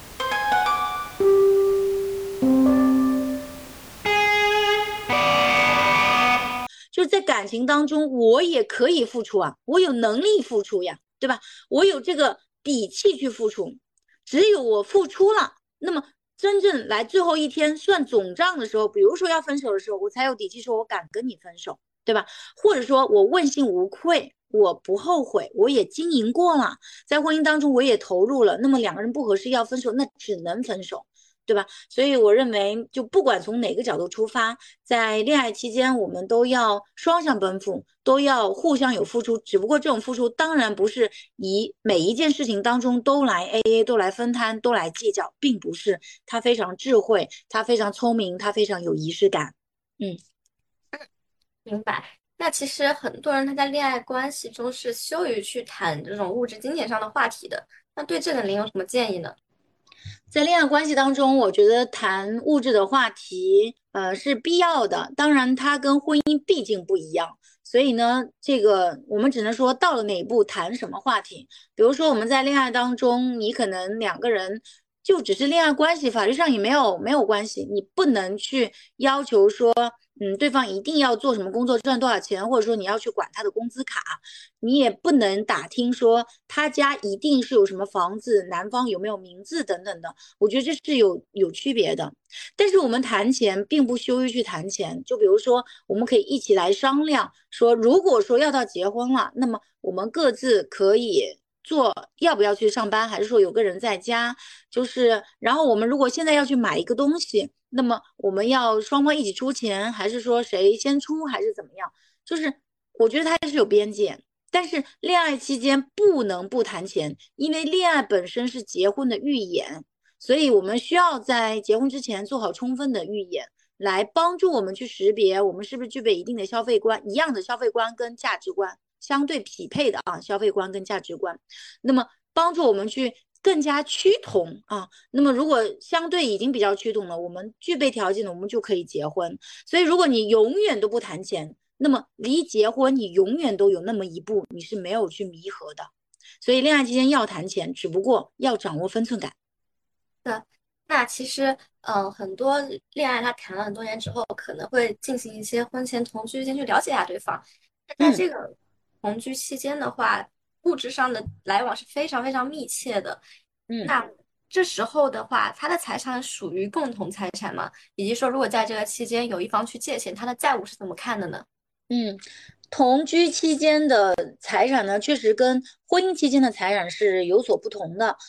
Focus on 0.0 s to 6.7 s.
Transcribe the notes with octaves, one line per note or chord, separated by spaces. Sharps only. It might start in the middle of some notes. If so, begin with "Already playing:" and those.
C5
G#5
F#5
D6
G4
C4
D5
G#4
B3 D5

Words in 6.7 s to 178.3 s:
就是在感情当中，我也可以付出啊，我有能力付出呀，对吧？我有这个底气去付出。只有我付出了，那么真正来最后一天算总账的时候，比如说要分手的时候，我才有底气说我敢跟你分手，对吧？或者说我问心无愧，我不后悔，我也经营过了，在婚姻当中我也投入了，那么两个人不合适要分手，那只能分手。对吧？所以我认为，就不管从哪个角度出发，在恋爱期间，我们都要双向奔赴，都要互相有付出。只不过这种付出当然不是以每一件事情当中都来 AA，都来分摊，都来计较，并不是。他非常智慧，他非常聪明，他非常有仪式感。嗯，明白。那其实很多人他在恋爱关系中是羞于去谈这种物质金钱上的话题的。那对这个您有什么建议呢？在恋爱关系当中，我觉得谈物质的话题，呃，是必要的。当然，它跟婚姻毕竟不一样，所以呢，这个我们只能说到了哪一步谈什么话题。比如说，我们在恋爱当中，你可能两个人就只是恋爱关系，法律上也没有没有关系，你不能去要求说。嗯，对方一定要做什么工作，赚多少钱，或者说你要去管他的工资卡，你也不能打听说他家一定是有什么房子，男方有没有名字等等的。我觉得这是有有区别的。但是我们谈钱并不羞于去谈钱，就比如说我们可以一起来商量，说如果说要到结婚了，那么我们各自可以做，要不要去上班，还是说有个人在家，就是然后我们如果现在要去买一个东西。那么我们要双方一起出钱，还是说谁先出，还是怎么样？就是我觉得它是有边界，但是恋爱期间不能不谈钱，因为恋爱本身是结婚的预演，所以我们需要在结婚之前做好充分的预演，来帮助我们去识别我们是不是具备一定的消费观，一样的消费观跟价值观相对匹配的啊，消费观跟价值观，那么帮助我们去。更加趋同啊，那么如果相对已经比较趋同了，我们具备条件的，我们就可以结婚。所以，如果你永远都不谈钱，那么离结婚你永远都有那么一步，你是没有去弥合的。所以，恋爱期间要谈钱，只不过要掌握分寸感。的，那其实，嗯，很多恋爱他谈了很多年之后，可能会进行一些婚前同居，先去了解一下对方。在这个同居期间的话。物质上的来往是非常非常密切的，嗯，那这时候的话，他的财产属于共同财产吗？以及说，如果在这个期间有一方去借钱，他的债务是怎么看的呢？嗯，同居期间的财产呢，确实跟婚姻期间的财产是有所不同的。